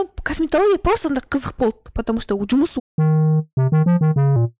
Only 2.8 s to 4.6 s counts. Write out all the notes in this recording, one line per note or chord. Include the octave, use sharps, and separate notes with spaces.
D#3
C3
D#3
F3
D#3
C#3
A#2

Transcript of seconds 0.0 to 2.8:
да косметология просто андай қызық болды потому что жұмысы